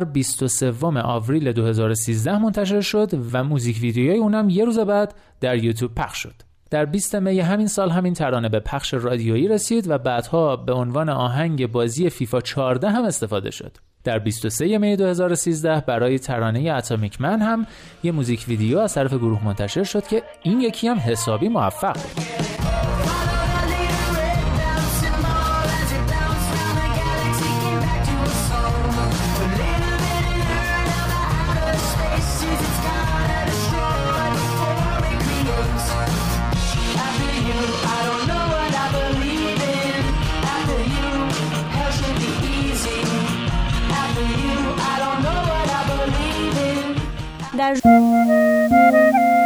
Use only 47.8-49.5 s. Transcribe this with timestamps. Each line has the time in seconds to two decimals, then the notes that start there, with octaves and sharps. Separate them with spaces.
47.84 A#3 F5
48.10 F5
48.27 D#5
48.70 C4 F5
48.92 D#5
49.13 G5
49.17 F5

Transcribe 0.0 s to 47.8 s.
23 آوریل 2013 منتشر شد و موزیک ویدیوی اونم یه روز بعد در یوتیوب پخش شد. در 20 می همین سال همین ترانه به پخش رادیویی رسید و بعدها به عنوان آهنگ بازی فیفا 14 هم استفاده شد. در 23 می 2013 برای ترانه اتمیک من هم یه موزیک ویدیو از طرف گروه منتشر شد که این یکی هم حسابی موفق بود. در